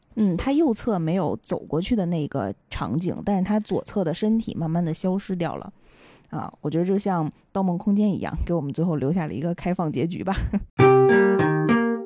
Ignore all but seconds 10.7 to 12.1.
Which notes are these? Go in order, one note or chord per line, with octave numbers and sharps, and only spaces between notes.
C3 G4
G3 A#3
D#3
A#3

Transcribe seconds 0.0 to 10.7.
嗯，他右侧没有走过去的那个场景，但是他左侧的身体慢慢的消失掉了。啊，我觉得就像《盗梦空间》一样，给我们最后留下了一个开放结局吧。